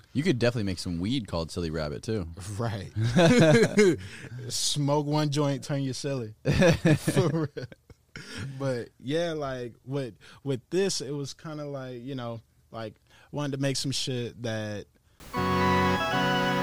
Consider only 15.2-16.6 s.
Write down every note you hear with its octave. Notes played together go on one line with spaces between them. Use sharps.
F#2 C#3 F#3 B3 C#6
B5
G#5
E5
C#3 F#3 B3 F#5